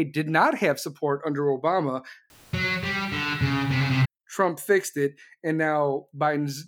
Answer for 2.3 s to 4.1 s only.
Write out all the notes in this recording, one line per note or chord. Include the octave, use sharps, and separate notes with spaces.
F#3
G3
D3
C#3
C3
C#3
C3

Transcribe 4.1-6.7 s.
Trump fixed it, and now Biden's